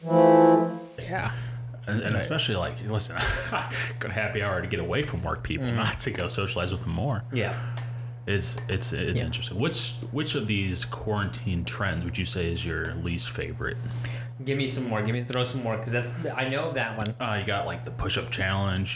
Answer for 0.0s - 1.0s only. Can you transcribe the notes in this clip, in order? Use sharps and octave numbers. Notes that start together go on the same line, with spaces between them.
E3 F3 A3 E4